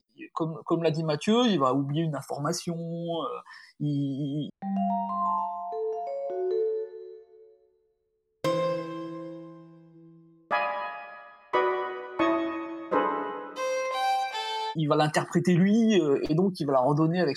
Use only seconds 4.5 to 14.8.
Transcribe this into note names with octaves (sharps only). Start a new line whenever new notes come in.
G3
F5
A#5
C6
A5
F5
A4
F5
C#5
F#4
A4
E3 C5
D5 D#5 F5 G#5 B5
F#4 B4 D5 D#5 B5 C#6
E4 C#5 D#5 A5 C#6 D#6
D4 G#4 A4 B4 C5 D#5
C5
G5
A4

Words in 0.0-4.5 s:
comme, comme l'a dit Mathieu, il va oublier une information, euh, il,